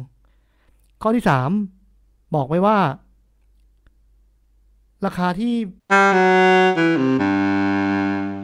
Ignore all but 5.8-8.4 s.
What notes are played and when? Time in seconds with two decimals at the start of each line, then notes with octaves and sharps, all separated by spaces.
5.91 G3
6.12 F#3
6.77 E3
6.97 C3
7.19 G2